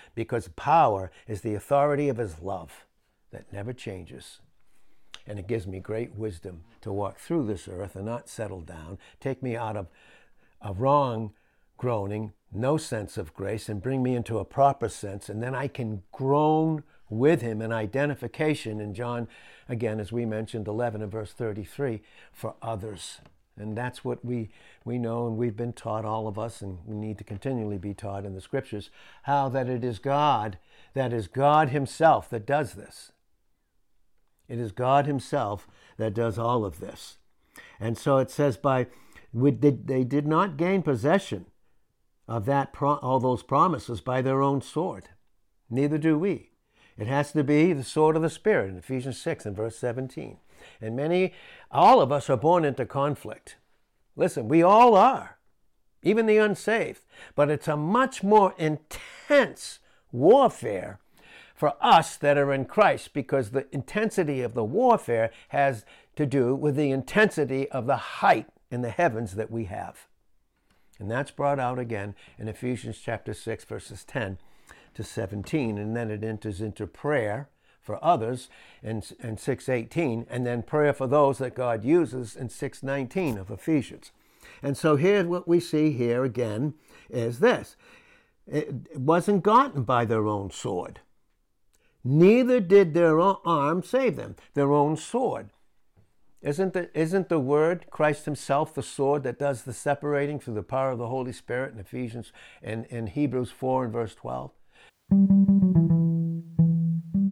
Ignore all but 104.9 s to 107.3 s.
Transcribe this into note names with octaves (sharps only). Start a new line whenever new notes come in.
G3
G3
G3
F#3
E3
E3
E3
G3